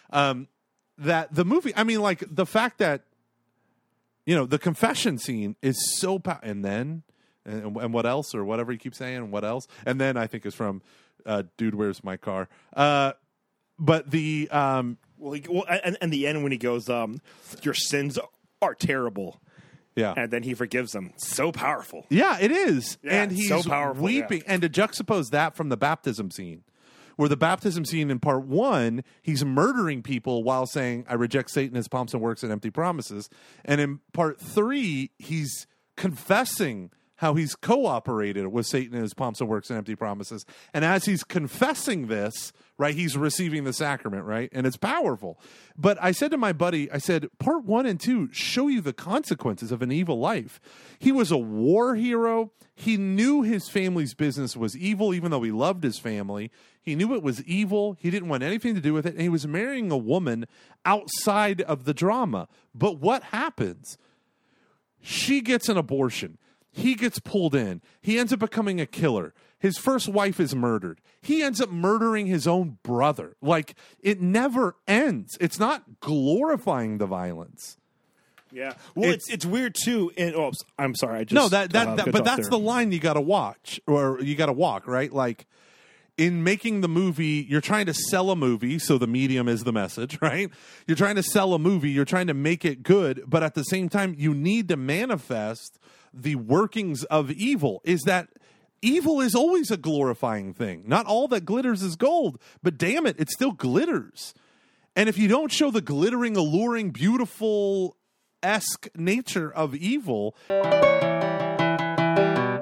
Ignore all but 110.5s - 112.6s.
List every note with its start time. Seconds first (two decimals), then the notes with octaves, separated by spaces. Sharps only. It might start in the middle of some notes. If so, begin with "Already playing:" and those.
Already playing: G3
110.64 E3
110.71 D5
110.82 A#3 C#5
111.01 E3
111.21 G3
111.40 E3
111.59 E3
111.79 E3
111.98 E3
112.16 G3
112.36 B2